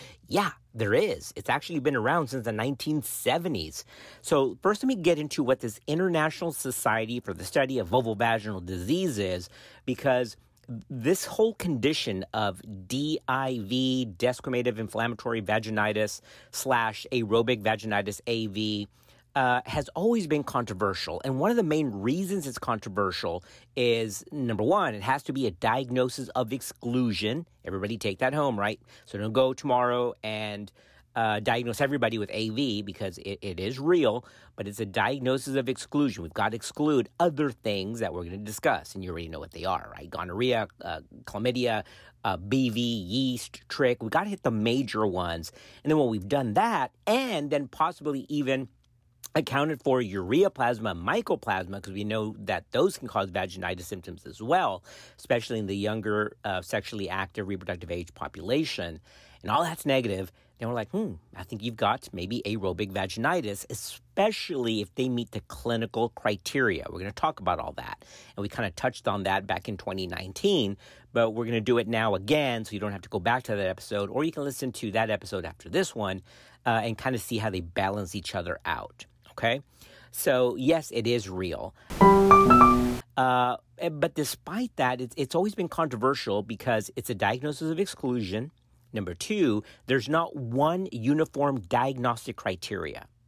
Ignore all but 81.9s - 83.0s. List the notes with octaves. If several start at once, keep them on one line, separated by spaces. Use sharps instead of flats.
G3 B5
D6
B2 E6
D6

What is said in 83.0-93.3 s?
Uh, but despite that, it's, it's always been controversial because it's a diagnosis of exclusion. Number two, there's not one uniform diagnostic criteria.